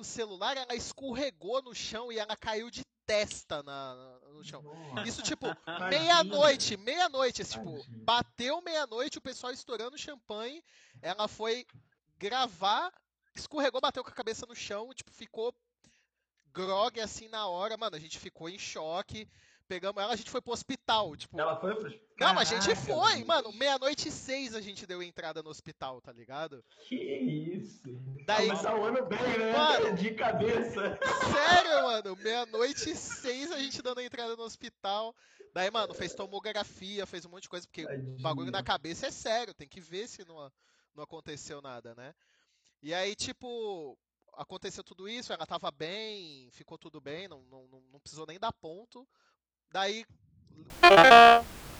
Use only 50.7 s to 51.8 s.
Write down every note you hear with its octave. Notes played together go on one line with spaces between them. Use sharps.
F4
G3
E3
C4
A#3